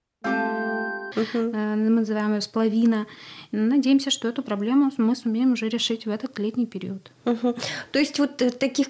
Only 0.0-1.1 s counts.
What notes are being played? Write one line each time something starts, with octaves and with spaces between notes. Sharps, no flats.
G#3 A3 C4 F4 G4 A5 D6 G6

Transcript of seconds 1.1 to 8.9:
uh-huh. Э, мы называем ее сплавина. Надеемся, что эту проблему мы сумеем уже решить в этот летний период. Uh-huh. То есть вот э, таких